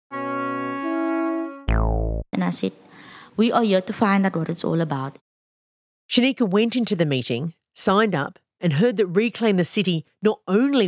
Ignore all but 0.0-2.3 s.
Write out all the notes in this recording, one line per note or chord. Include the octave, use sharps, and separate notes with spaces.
B2 C#4
E4
A1 A2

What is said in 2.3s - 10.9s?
And I said, We are here to find out what it's all about. Shanika went into the meeting, signed up, and heard that Reclaim the City not only